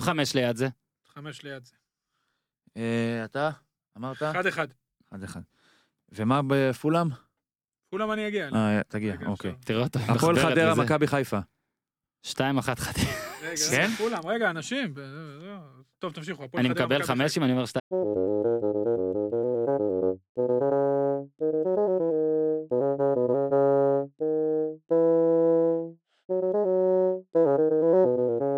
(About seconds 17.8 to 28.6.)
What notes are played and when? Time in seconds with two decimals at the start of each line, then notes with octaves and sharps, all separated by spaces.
17.92 F#3
18.03 G#2
18.16 F#2
18.27 G#2
18.44 A#2
18.62 G#2
18.74 G#2
18.85 A#2
18.97 F#2
19.14 G#2
19.32 A#2
19.43 B2
19.54 A#2
19.67 C#3
19.79 G#2
19.90 F#2
20.02 F#2
20.37 B2
20.48 B2
20.60 C#3
20.71 C#3
21.41 D#3
21.53 D#3
21.65 F#3
21.77 G#3
21.87 F#3
22.00 E3
22.10 D#3
22.71 B2
22.81 C#3
22.99 C#3
23.16 B2
23.28 B2
23.34 C#3
23.51 C#3
24.21 D#3
24.91 E3
26.30 F#3
26.42 F#3
26.54 G#3
26.65 F#3
27.35 E3
27.46 C#3
27.58 D#3
27.70 D#3
27.82 E3
27.93 F#3
28.05 B2
28.17 B2
28.28 A#2
28.40 C#3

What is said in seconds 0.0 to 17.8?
חמש ליד זה. 5 ליד זה. אה, אתה? אמרת? 1-1. 1-1. ומה בפולאם? פולה אני אגיע. אה, תגיע, אוקיי. תראה אותו. הפועל חדרה. מכבי חיפה. 2-1 חדרה. רגע, כן? רגע, כולם, רגע, אנשים. ב- לא. טוב, תמשיכו. אני חדרה, מקבל חמש. אם אני אומר